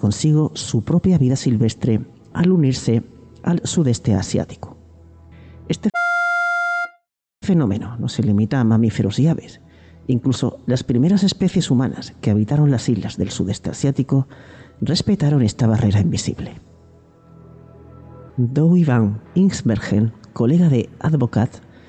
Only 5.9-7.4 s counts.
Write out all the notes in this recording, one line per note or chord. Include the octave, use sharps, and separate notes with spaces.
F5